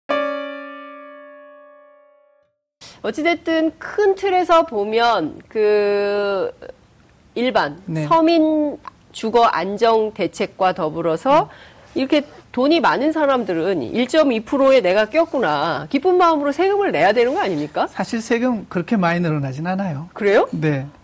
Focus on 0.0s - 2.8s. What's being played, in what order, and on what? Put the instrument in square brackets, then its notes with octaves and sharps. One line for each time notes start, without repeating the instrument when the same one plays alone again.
[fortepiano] C#4 D5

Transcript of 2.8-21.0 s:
어찌됐든 큰 틀에서 보면 그 일반 네. 서민 주거 안정 대책과 더불어서 이렇게 돈이 많은 사람들은 1.2%에 내가 꼈구나. 기쁜 마음으로 세금을 내야 되는 거 아닙니까? 사실 세금 그렇게 많이 늘어나진 않아요. 그래요? 네.